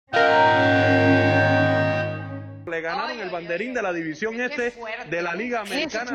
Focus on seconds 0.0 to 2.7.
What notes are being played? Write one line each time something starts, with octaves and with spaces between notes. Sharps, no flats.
G#2 D#3 C#4 F4 A#4 D#5 F#5 G5